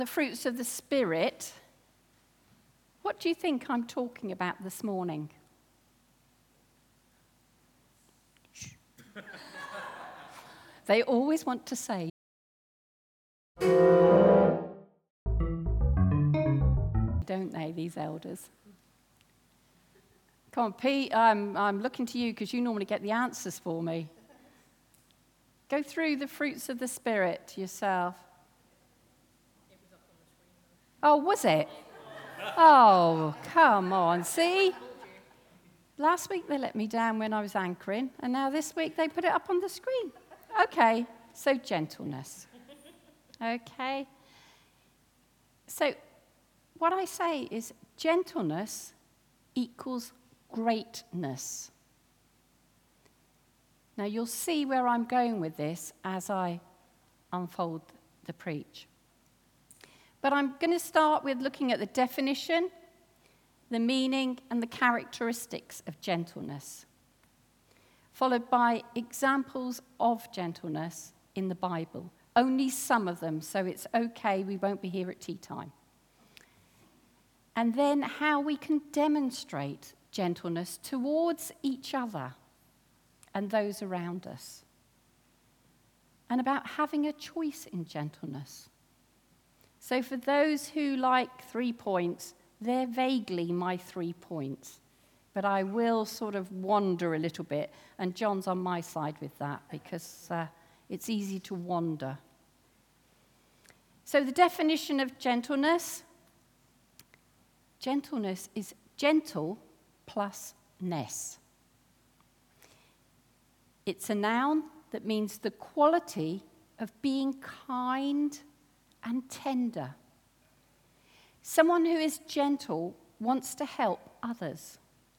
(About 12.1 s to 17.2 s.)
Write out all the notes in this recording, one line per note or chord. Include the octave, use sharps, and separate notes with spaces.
E3 F3 F#4 A#4
E2 G3
A1
E3
A1
C#2
F#2
D3
D#4
C#3
C2
G#1
A2
E2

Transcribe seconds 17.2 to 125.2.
don't they, these elders? Come on, Pete, I'm, I'm looking to you because you normally get the answers for me. Go through the fruits of the Spirit yourself. Oh, was it? Oh, come on. See? Last week they let me down when I was anchoring, and now this week they put it up on the screen. Okay, so gentleness. Okay? So, what I say is gentleness equals greatness. Now, you'll see where I'm going with this as I unfold the preach. But I'm going to start with looking at the definition, the meaning, and the characteristics of gentleness, followed by examples of gentleness in the Bible only some of them, so it's okay, we won't be here at tea time. And then how we can demonstrate gentleness towards each other and those around us. And about having a choice in gentleness. So, for those who like three points, they're vaguely my three points. But I will sort of wander a little bit, and John's on my side with that because. Uh, it's easy to wander. So, the definition of gentleness gentleness is gentle plus ness. It's a noun that means the quality of being kind and tender. Someone who is gentle wants to help others,